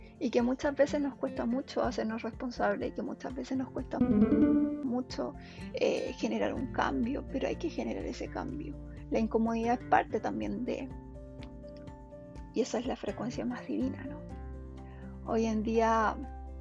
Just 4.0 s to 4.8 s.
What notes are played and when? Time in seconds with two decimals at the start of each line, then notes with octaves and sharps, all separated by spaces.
4.01 B3
4.11 G#3
4.21 A3
4.31 D4
4.42 D4